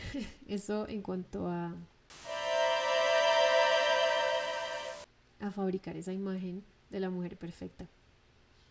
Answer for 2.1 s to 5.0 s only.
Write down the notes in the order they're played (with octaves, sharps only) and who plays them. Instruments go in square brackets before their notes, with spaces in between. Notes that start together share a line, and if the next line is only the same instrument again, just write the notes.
[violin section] C5 D5 E5 A#5 B5 G6